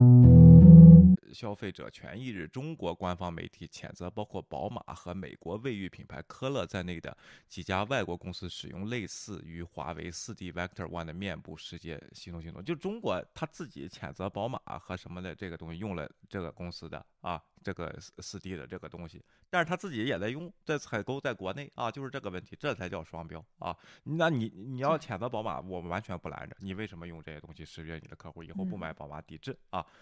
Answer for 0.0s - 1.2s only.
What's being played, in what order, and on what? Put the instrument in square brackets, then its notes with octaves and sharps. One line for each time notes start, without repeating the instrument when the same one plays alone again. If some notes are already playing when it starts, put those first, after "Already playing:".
Already playing: [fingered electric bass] B2
[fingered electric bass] E2 [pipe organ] E3
[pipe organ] E3 [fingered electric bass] F#3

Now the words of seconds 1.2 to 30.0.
消费者权益日，中国官方媒体谴责包括宝马和美国卫浴品牌科勒在内的 几家外国公司使用类似于华为 4D Vector One 的面部识别系统系统。就中国他自己谴责宝马和什么的这个东西用了这个公司的啊。这个四 D 的这个东西，但是他自己也在用，在采购在国内啊，就是这个问题，这才叫双标啊！那你你要谴责宝马，我完全不拦着，你为什么用这些东西识别你的客户，以后不买宝马抵制啊？